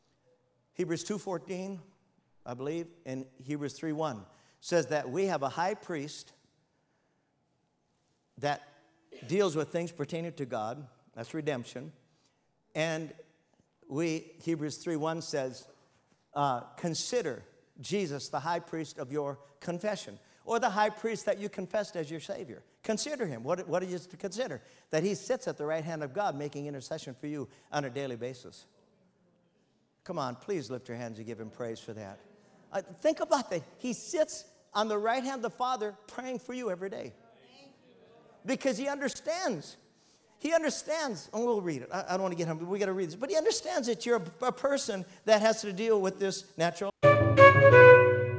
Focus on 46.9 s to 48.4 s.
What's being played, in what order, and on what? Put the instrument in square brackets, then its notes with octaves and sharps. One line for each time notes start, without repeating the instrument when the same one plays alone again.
[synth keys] A2 C#3 [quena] D5
[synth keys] F#2 A2
[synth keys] G#2 B2 [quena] C#5
[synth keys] A2 C#3
[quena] C#5
[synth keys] G#2 B2 [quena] B4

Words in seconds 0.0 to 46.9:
Hebrews 2.14 I believe, and Hebrews 3:1 says that we have a high priest that deals with things pertaining to God. That's redemption. And we, Hebrews 3:1 says, uh, consider Jesus the high priest of your confession, or the high priest that you confessed as your Savior. Consider him. What, what is to consider? That he sits at the right hand of God making intercession for you on a daily basis. Come on, please lift your hands and give him praise for that. Uh, think about that. He sits on the right hand of the Father praying for you every day because he understands. He understands, and we'll read it. I, I don't want to get him, but we got to read this. But he understands that you're a, a person that has to deal with this natural